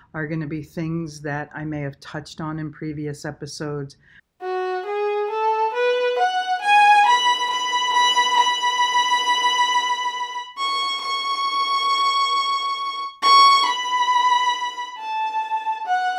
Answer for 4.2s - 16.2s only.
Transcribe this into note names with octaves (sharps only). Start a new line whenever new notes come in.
F#4
G#4
A4
B4
F#5
G#5
B5
B5
B5
B5
C#6
C#6
C#6
B5
A5
F#5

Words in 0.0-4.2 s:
are going to be things that I may have touched on in previous episodes.